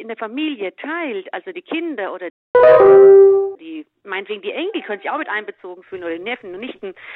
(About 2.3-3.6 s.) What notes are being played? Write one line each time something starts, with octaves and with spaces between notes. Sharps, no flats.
B4
D#5
C5
G4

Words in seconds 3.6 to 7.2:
die, meinetwegen die Enkel können sich auch mit einbezogen fühlen oder Neffen und Nichten,